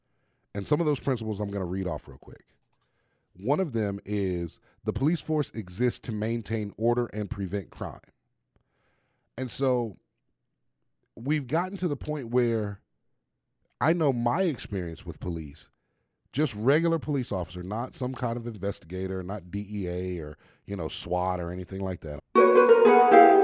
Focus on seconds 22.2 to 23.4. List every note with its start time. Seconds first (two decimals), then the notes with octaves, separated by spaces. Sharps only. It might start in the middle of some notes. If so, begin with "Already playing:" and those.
22.35 F#4 B4 C#5
22.55 B4 C5
22.69 A#4
22.85 G#4 A4 B4 F#5
23.11 E4 G4 G#4 F5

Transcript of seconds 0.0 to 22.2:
And some of those principles I'm going to read off real quick. One of them is the police force exists to maintain order and prevent crime. And so we've gotten to the point where I know my experience with police, just regular police officer, not some kind of investigator, not DEA or, you know, SWAT or anything like that.